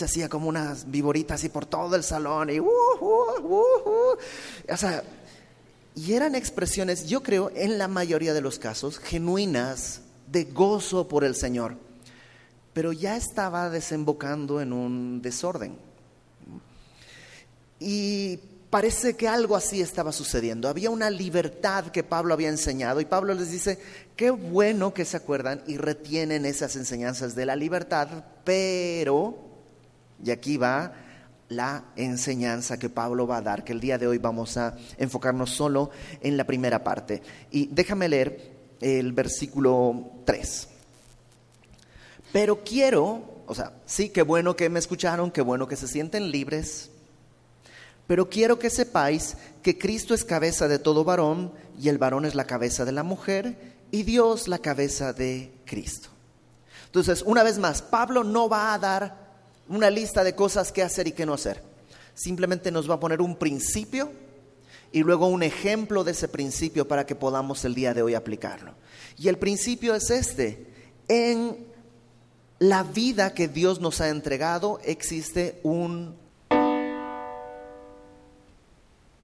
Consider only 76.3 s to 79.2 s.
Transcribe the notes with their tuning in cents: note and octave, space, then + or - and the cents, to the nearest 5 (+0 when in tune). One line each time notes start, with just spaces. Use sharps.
B3 +0 D4 +15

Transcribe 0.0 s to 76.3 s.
se hacía como una viborita así por todo el salón y uh, uh, uh, o sea, y eran expresiones, yo creo, en la mayoría de los casos, genuinas de gozo por el Señor, pero ya estaba desembocando en un desorden. Y parece que algo así estaba sucediendo. Había una libertad que Pablo había enseñado y Pablo les dice, qué bueno que se acuerdan y retienen esas enseñanzas de la libertad, pero, y aquí va la enseñanza que Pablo va a dar, que el día de hoy vamos a enfocarnos solo en la primera parte. Y déjame leer el versículo 3. Pero quiero, o sea, sí, qué bueno que me escucharon, qué bueno que se sienten libres, pero quiero que sepáis que Cristo es cabeza de todo varón y el varón es la cabeza de la mujer y Dios la cabeza de Cristo. Entonces, una vez más, Pablo no va a dar una lista de cosas que hacer y qué no hacer. Simplemente nos va a poner un principio y luego un ejemplo de ese principio para que podamos el día de hoy aplicarlo. Y el principio es este. En la vida que Dios nos ha entregado existe un